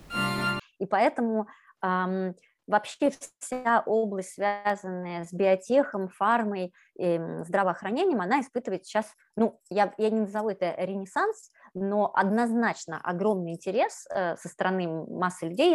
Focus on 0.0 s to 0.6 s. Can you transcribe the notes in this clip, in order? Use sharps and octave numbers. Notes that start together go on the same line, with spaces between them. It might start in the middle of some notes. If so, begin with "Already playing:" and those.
C3 G3 A#3 D4 F4 F6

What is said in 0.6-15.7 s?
и поэтому Вообще вся область, связанная с биотехом, фармой, здравоохранением, она испытывает сейчас, ну, я, я не назову это ренессанс, но однозначно огромный интерес э, со стороны массы людей.